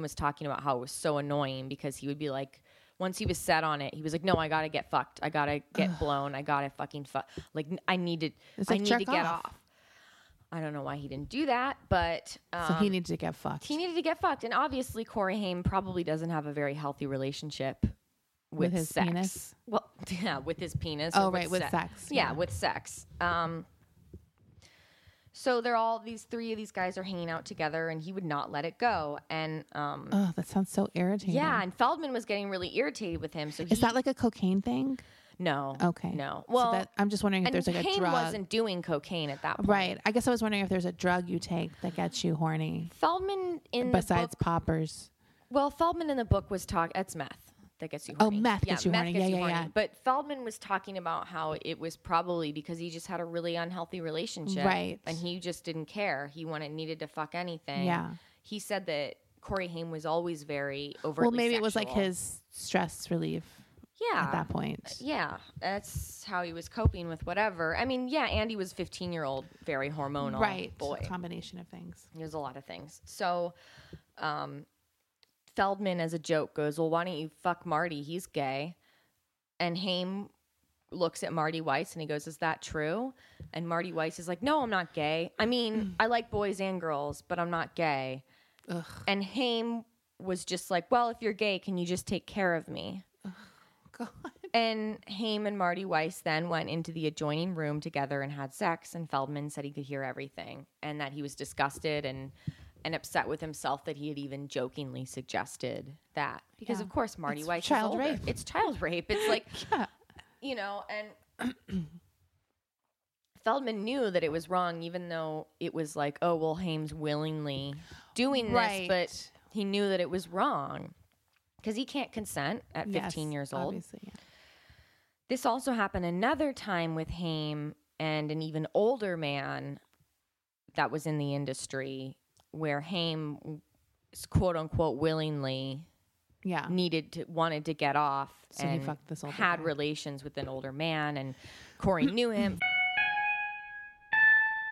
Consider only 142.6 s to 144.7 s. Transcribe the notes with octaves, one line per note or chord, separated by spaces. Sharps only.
F#5
G#5
A5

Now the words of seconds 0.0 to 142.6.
was talking about how it was so annoying because he would be like, Once he was set on it, he was like, "No, I gotta get fucked. I gotta get blown. I gotta fucking fuck. Like I needed. It's I like need to get off. off. I don't know why he didn't do that, but um, so he needed to get fucked. he needed to get fucked. And obviously, Corey Haim probably doesn't have a very healthy relationship with, With his sex. penis? Well, yeah, with his penis. Oh, right, with sex, Yeah, yeah. with sex. Um, so they're all these three of these guys are hanging out together, and he would not let it go. And um, oh, that sounds so irritating. yeah, and Feldman was getting really irritated with him. So Is he, that like a cocaine thing? no? Okay. no. So Well, that- I'm just wondering if there's like a drug. wasn't doing cocaine at that point. Right. I guess I was wondering if there's a drug you take that gets you horny Feldman in besides the book, poppers. Well, Feldman in the book was talk. That's meth that gets you horny. Oh, horny. meth gets you horny. Yeah, yeah, yeah. But Feldman was talking about how it was probably because he just had a really unhealthy relationship, Right. And he just didn't care. He wanted needed to fuck anything. Yeah. He said that Corey Haim was always very over. Well, maybe it was like his stress relief yeah at that point. Yeah, that's how he was coping with whatever. I mean, yeah, Andy was 15 year old, very hormonal Right. boy. Combination of things. There's a lot of things. So, um, Feldman, as a joke, goes, "Well, why don't you fuck Marty? He's gay." And Haim looks at Marty Weiss and he goes, "Is that true?" And Marty Weiss is like, "No, I'm not gay. I mean, I like boys and girls, but I'm not gay." And Haim was just like, "Well, if you're gay, can you just take care of me?" God. And Haim and Marty Weiss then went into the adjoining room together and had sex. And Feldman said he could hear everything and that he was disgusted and and upset with himself that he had even jokingly suggested that because Yeah. of course Marty It's is child rape. It's child rape. It's like Yeah. you know and. Feldman knew that it was wrong, even though it was like, oh, well, Haim's willingly doing Right. this, but he knew that it was wrong because he can't consent at 15 Yes, years old. Obviously, yeah. This also happened another time with Haim and an even older man that was in the industry where Haim quote unquote willingly Yeah. needed to wanted to get off So he and fucked this older had guy. relations with an older man and Corey knew him